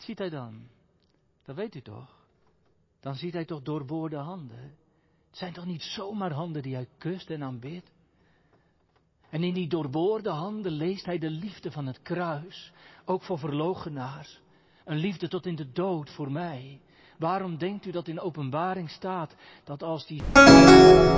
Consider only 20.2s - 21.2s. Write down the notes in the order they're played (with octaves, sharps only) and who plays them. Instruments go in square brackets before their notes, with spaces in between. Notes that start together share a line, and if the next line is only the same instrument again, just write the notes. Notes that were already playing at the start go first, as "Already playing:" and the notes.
[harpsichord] C#4
[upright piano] F#2 C#3 E3 [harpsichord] E4
[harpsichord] F#4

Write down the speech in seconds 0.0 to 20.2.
ziet hij dan? Dat weet u toch? Dan ziet hij toch doorboorde handen. Het zijn toch niet zomaar handen die hij kust en aanbidt? En in die doorboorde handen leest hij de liefde van het kruis, ook voor verlogenaars. Een liefde tot in de dood voor mij. Waarom denkt u dat in openbaring staat dat als die